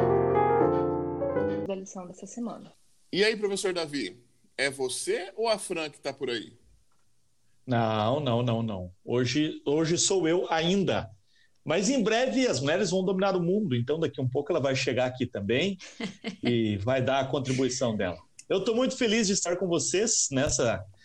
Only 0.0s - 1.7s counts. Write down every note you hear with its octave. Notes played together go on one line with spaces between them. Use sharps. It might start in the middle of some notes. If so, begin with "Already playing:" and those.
Already playing: F2 C3 F3 A#3 F#4
G4
G4
G#4
A#4
F2 D3 F3 A4
C#5
C5
G2 D#3 G#3 B4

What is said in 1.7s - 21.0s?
da lição dessa semana. E aí, professor Davi, é você ou a Fran que está por aí? Não, não, não, não. Hoje, hoje sou eu ainda. Mas em breve as mulheres vão dominar o mundo, então daqui a um pouco ela vai chegar aqui também e vai dar a contribuição dela. Eu estou muito feliz de estar com vocês nessa